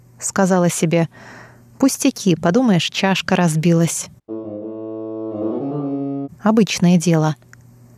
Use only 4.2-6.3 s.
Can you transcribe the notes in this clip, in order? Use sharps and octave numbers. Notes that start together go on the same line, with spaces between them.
A2
G#2
A2
G#2
A2
B2
C#3
D3
C#3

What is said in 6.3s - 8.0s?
Обычное дело».